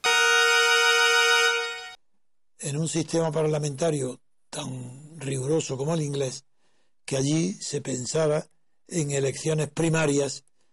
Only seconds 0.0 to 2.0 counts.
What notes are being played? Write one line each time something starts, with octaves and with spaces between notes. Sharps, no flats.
A#4 F#5 D#6